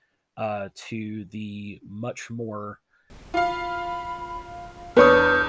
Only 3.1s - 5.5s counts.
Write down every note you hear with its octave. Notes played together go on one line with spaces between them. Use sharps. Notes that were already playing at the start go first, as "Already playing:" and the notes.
F4 F5 B5
E2 D4 B4 C#5 A5 D#6 F6 G6